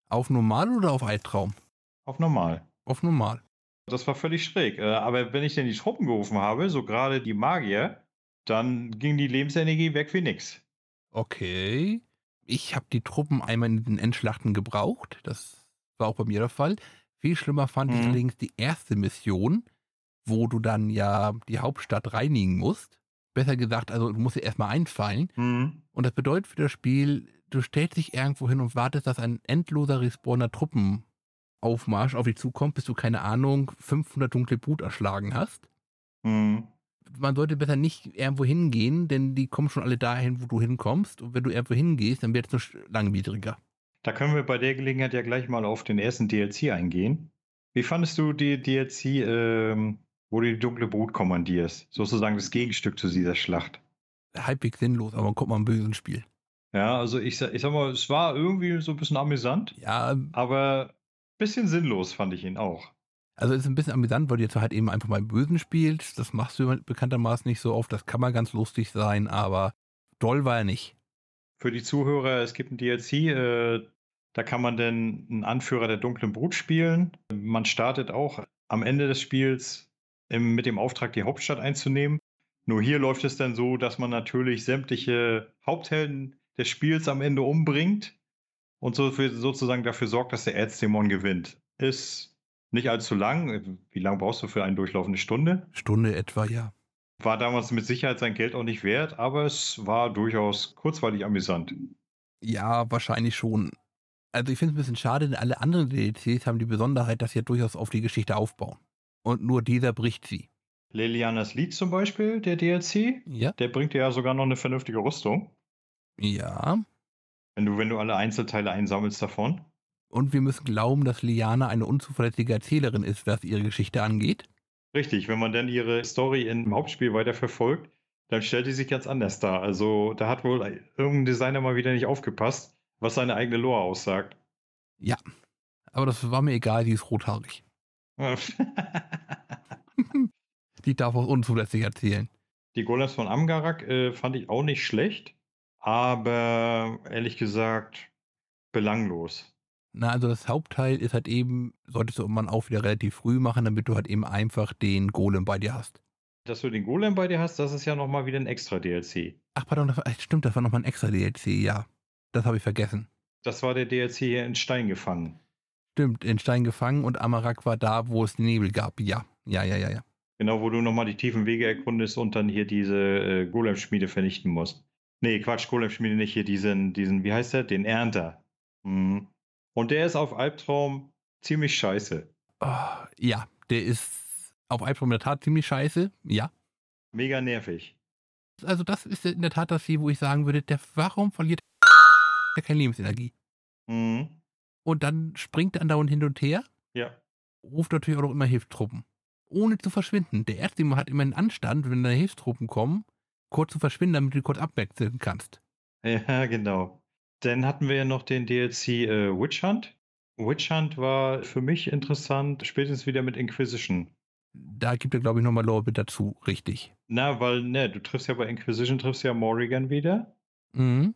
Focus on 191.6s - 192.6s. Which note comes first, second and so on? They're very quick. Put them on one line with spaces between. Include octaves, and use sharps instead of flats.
F6 F#6 D#6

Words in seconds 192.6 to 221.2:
er keine Lebensenergie? Mhm. Und dann springt er andauernd hin und her, Ja. ruft natürlich auch noch immer Hilfstruppen. Ohne zu verschwinden. Der Erzdemonn hat immer einen Anstand, wenn da Hilfstruppen kommen, kurz zu verschwinden, damit du kurz abwechseln kannst. Ja, genau. Dann hatten wir ja noch den DLC äh, Witch Hunt. Witch Hunt war für mich interessant, spätestens wieder mit Inquisition. Da gibt er, glaube ich, nochmal Lore dazu, richtig. Na, weil, ne, du triffst ja bei Inquisition, triffst ja Morrigan wieder. Mhm.